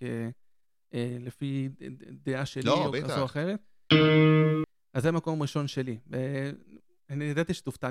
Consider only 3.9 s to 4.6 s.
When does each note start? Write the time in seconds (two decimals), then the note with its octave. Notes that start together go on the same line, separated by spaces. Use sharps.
3.92 D#3